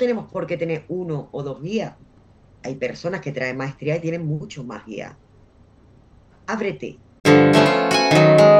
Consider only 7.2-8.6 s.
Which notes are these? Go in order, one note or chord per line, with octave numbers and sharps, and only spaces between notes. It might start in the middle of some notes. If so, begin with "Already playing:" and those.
G2 D3 F3
F3 A3 B3 C#4
F4
F#4 F#5 G#5
D#3 F#3
G#3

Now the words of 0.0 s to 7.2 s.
tenemos por qué tener uno o dos guías. Hay personas que traen maestría y tienen mucho más guías. Ábrete.